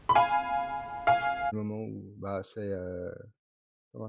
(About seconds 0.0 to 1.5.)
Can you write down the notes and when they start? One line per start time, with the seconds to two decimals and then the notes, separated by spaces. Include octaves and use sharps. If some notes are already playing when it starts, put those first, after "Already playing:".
0.09 B5
0.15 F5 G#5
1.07 F5 G#5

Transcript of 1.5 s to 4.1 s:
moment où, bah, c'est, euh, comment